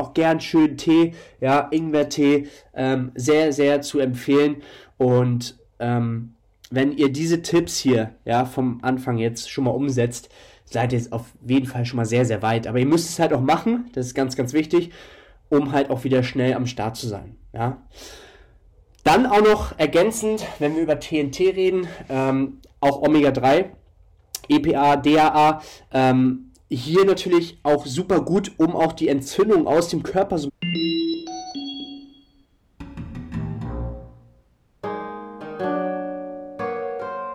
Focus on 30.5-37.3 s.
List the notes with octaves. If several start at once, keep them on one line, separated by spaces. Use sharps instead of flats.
F3
E4
F#5
C#4
C#4
D#1
E2
D#2 A2
A#1
G#3 A#3 D#4
D#3 D#4
F#3 D4
A#3 B3 C#5
A#4 C5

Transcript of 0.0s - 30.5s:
Auch gern schön Tee, ja, Ingwertee, ähm, sehr, sehr zu empfehlen und ähm, wenn ihr diese Tipps hier, ja, vom Anfang jetzt schon mal umsetzt, seid ihr jetzt auf jeden Fall schon mal sehr, sehr weit. Aber ihr müsst es halt auch machen, das ist ganz, ganz wichtig, um halt auch wieder schnell am Start zu sein, ja. Dann auch noch ergänzend, wenn wir über TNT reden, ähm, auch Omega-3, EPA, DAA, ähm, hier natürlich auch super gut, um auch die Entzündung aus dem Körper so ein